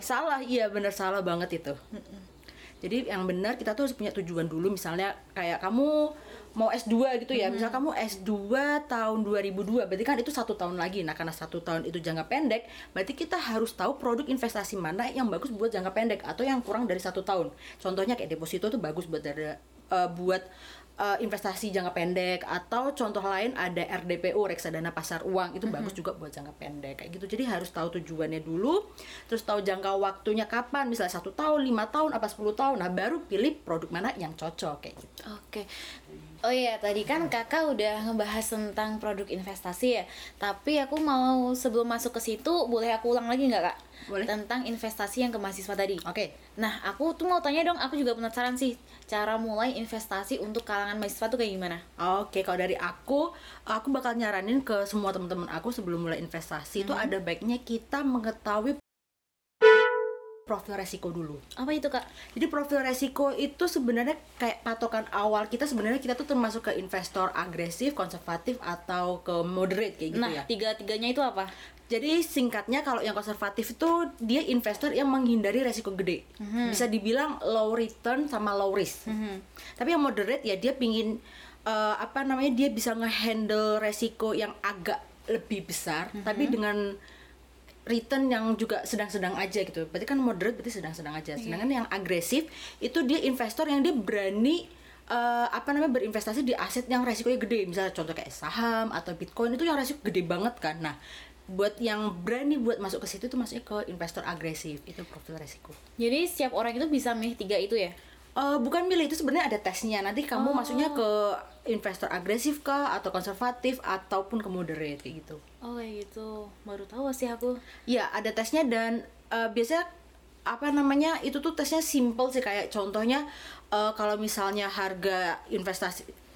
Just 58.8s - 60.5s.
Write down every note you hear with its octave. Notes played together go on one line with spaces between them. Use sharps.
A4 B4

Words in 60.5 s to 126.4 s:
profil resiko dulu. Apa itu kak? Jadi profil resiko itu sebenarnya kayak patokan awal kita sebenarnya kita tuh termasuk ke investor agresif, konservatif atau ke moderate kayak gitu nah, ya. tiga-tiganya itu apa? Jadi singkatnya kalau yang konservatif itu dia investor yang menghindari resiko gede. Bisa dibilang low return sama low risk. Tapi yang moderate ya dia pingin eh, apa namanya dia bisa ngehandle resiko yang agak lebih besar tapi dengan return yang juga sedang-sedang aja gitu. Berarti kan moderate berarti sedang-sedang aja. Sedangkan yang agresif itu dia investor yang dia berani eh, apa namanya berinvestasi di aset yang resikonya gede. Misalnya contoh kayak saham atau Bitcoin itu yang resiko gede banget kan. Nah, buat yang berani buat masuk ke situ itu masuknya ke investor agresif. Itu profil resiko. Jadi setiap orang itu bisa milih tiga itu ya? Eh, bukan milih itu sebenarnya ada tesnya. Nanti kamu masuknya ke investor agresif kah atau konservatif ataupun ke moderate kayak gitu. Oh kayak gitu, baru tahu sih aku. Iya, ada tesnya dan eh, biasanya apa namanya itu tuh tesnya simple sih kayak contohnya eh, kalau misalnya harga investasi